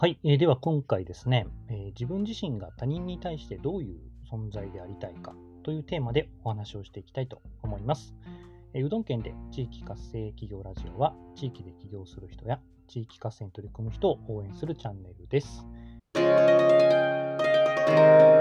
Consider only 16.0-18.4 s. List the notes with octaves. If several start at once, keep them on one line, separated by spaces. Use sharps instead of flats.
C#3 F3 G#3 C#5
C#5
D#5
D#5
F5
G#5
G5
D#5 F5
G5
D#5
C#5
C3 D#3 G#3 C5
A#4
C#4